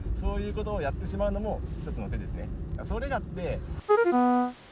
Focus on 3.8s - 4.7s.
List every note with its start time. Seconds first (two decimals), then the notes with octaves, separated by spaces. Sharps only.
3.90 G#4
3.97 A#4
4.05 F4
4.12 B3